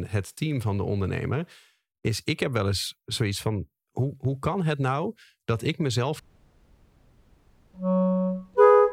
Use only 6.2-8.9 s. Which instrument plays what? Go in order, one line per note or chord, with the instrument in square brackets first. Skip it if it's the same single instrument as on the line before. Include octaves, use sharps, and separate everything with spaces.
[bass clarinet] F#3
[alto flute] G#4 [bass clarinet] B4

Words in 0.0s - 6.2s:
het team van de ondernemer. Is ik heb wel eens zoiets van hoe, hoe kan het nou dat ik mezelf